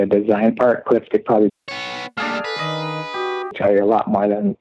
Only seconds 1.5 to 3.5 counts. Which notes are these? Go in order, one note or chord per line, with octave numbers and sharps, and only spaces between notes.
B3 C#5
G3 A3 A#3 D4 G#4 F5
A4 B4
D#3 D#5
F#4 G4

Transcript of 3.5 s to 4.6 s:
tell you a lot more than,